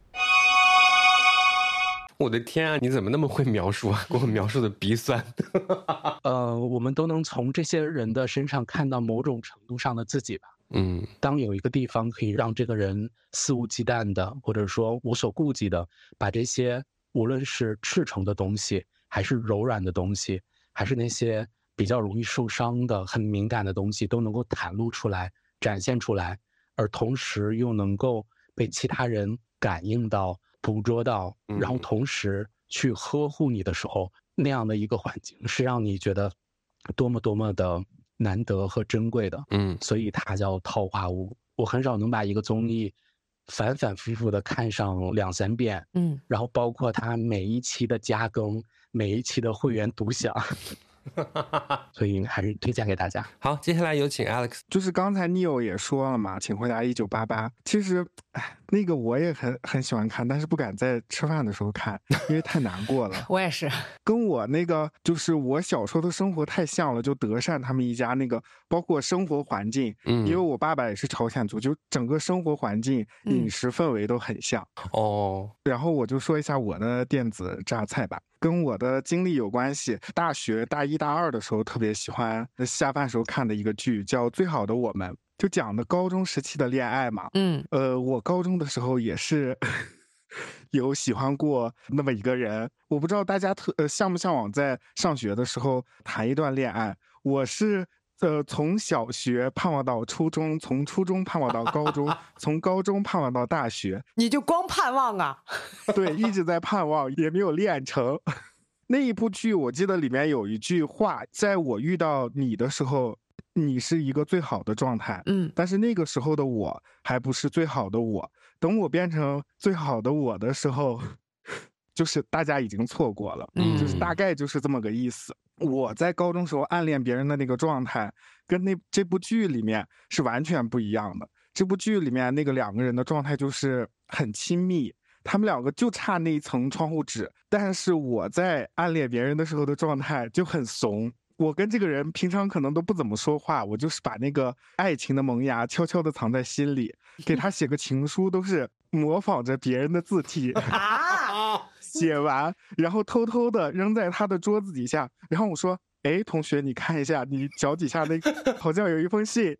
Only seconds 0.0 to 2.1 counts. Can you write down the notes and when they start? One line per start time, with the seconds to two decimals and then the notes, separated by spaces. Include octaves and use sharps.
0.20 F#5 C#6 D#6